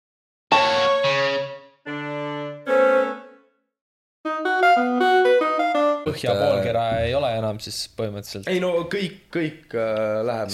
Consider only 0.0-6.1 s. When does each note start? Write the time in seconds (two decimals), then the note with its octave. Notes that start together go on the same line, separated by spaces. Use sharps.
0.52 A#3 F#4 C#5 A5 C#6
1.04 C#3
1.86 D3 D4
2.67 A3 B3 C#4 C5
4.25 D#4
4.45 F#4
4.62 F5
4.76 B3
5.00 F#4
5.25 B4
5.41 D#4
5.59 F5
5.74 D4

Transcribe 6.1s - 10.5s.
põhja poolkera ei ole enam siis põhimõtteliselt. ei no kõik, kõik äh, läheb.